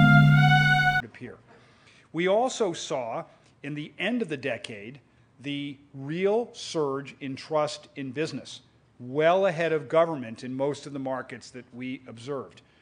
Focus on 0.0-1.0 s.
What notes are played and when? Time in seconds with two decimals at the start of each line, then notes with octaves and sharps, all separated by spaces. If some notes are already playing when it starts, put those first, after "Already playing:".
Already playing: D3 G#3 B3 F5
0.35 F#5